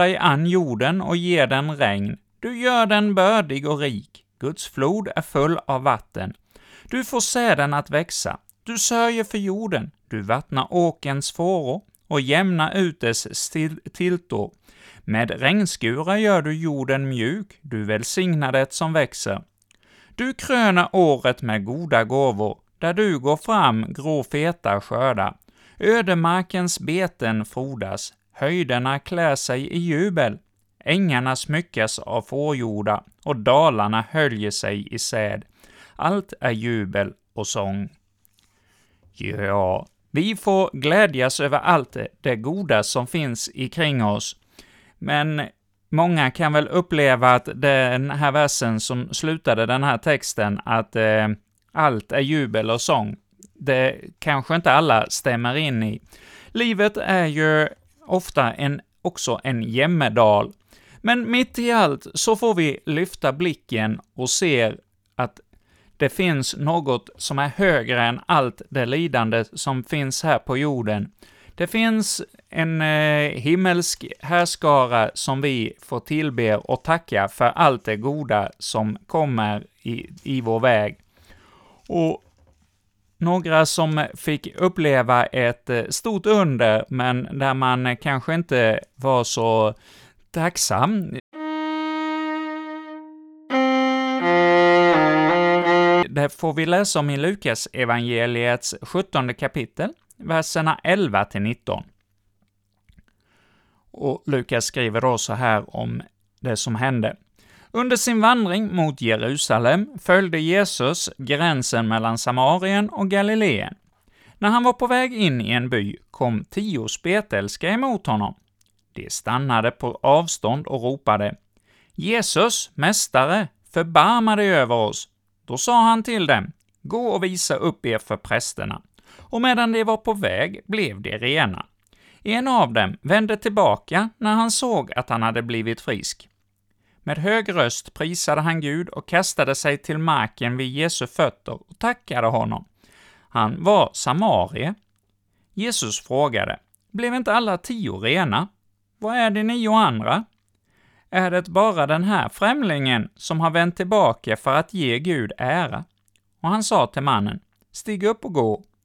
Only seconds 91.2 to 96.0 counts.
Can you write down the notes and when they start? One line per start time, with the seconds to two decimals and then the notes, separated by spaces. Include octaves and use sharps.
91.37 D#4
93.51 C4
94.22 F3
94.93 D#3
95.29 F3
95.64 F3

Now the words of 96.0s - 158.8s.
Det får vi läsa om i Lukas evangeliets 17 kapitel, verserna 11 till 19. Och Lukas skriver då så här om det som hände. Under sin vandring mot Jerusalem följde Jesus gränsen mellan Samarien och Galileen. När han var på väg in i en by kom tio spetälska emot honom. De stannade på avstånd och ropade ”Jesus, Mästare, förbarma dig över oss. Då sa han till dem, gå och visa upp er för prästerna. Och medan de var på väg blev de rena. En av dem vände tillbaka när han såg att han hade blivit frisk. Med hög röst prisade han Gud och kastade sig till marken vid Jesu fötter och tackade honom. Han var samarie. Jesus frågade, blev inte alla tio rena? Vad är de nio andra? Är det bara den här främlingen som har vänt tillbaka för att ge Gud ära. Och han sa till mannen, stig upp och gå,